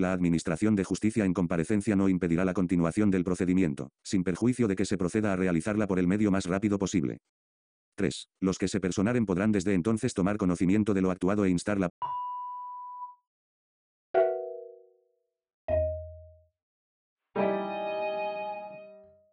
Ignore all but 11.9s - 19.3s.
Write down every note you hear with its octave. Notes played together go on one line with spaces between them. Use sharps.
B5
F#4 A#4 B4 E5 F#5
E2 D#5
G3 D#4 E4 G4 D#5 G#5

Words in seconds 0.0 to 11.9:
la Administración de Justicia en comparecencia no impedirá la continuación del procedimiento, sin perjuicio de que se proceda a realizarla por el medio más rápido posible. 3. Los que se personaren podrán desde entonces tomar conocimiento de lo actuado e instar la